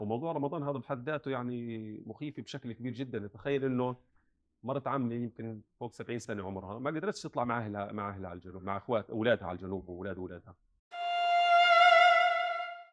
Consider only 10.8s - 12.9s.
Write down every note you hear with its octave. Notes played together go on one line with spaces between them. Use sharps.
F5